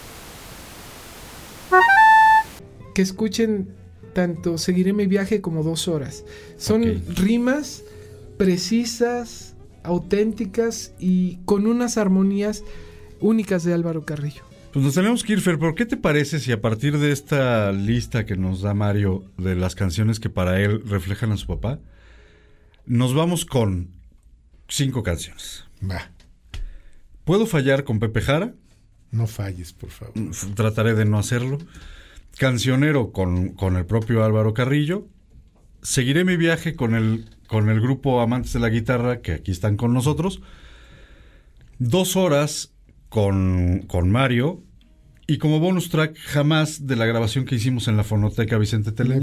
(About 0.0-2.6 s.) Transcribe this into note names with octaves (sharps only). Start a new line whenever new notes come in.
F#4
A#5
G5
A5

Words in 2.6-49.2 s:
que escuchen tanto Seguiré mi viaje como dos horas. Son rimas precisas, auténticas y con unas armonías únicas de Álvaro Carrillo. Pues nos tenemos que ir, Fer, ¿por qué te parece si a partir de esta lista que nos da Mario de las canciones que para él reflejan a su papá, nos vamos con cinco canciones? Va. ¿Puedo fallar con Pepe Jara? No falles, por favor. Trataré de no hacerlo. Cancionero con, con el propio Álvaro Carrillo. Seguiré mi viaje con el, con el grupo Amantes de la Guitarra, que aquí están con nosotros. Dos horas con, con Mario. Y como bonus track, jamás de la grabación que hicimos en la fonoteca Vicente Teleño.